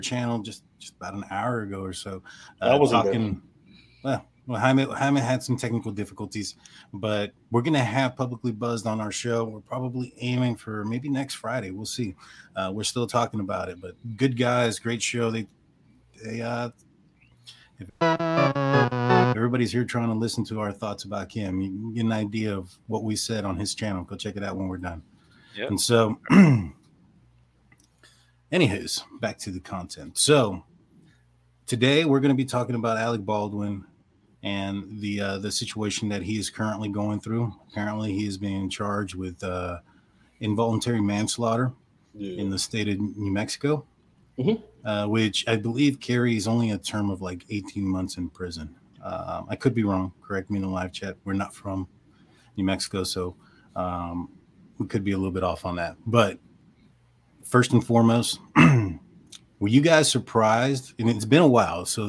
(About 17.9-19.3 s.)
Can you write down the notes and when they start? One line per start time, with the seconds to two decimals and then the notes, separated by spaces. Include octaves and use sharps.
18.01 E3 B4
18.19 E3
18.37 C#3 D5
18.55 C#3
18.73 B2 G#4
18.92 B2
19.10 F#3 A4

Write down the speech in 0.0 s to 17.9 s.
channel just just about an hour ago or so. uh, I wasn't there. talking. Well, well, Jaime, Jaime had some technical difficulties, but we're gonna have publicly buzzed on our show. We're probably aiming for maybe next Friday. We'll see. Uh, we're still talking about it, but good guys, great show. They, they, uh, if